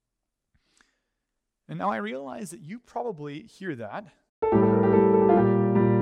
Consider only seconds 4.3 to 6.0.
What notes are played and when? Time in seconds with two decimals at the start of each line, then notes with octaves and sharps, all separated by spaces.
4.42 A4
4.52 A2 G4
4.55 G3
4.62 A4
4.72 A#4
4.83 G4
4.93 A2 G3 A4
5.13 A4
5.21 G4
5.29 F4
5.34 A#2 G3 G4
5.75 A#2 G3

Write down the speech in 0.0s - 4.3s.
And now I realize that you probably hear that